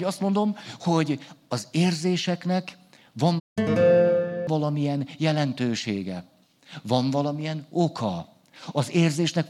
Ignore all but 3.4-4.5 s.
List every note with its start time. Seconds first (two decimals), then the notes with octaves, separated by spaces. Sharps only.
3.58 A3
3.67 D#3
3.76 F3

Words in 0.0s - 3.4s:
hogy azt mondom, hogy az érzéseknek van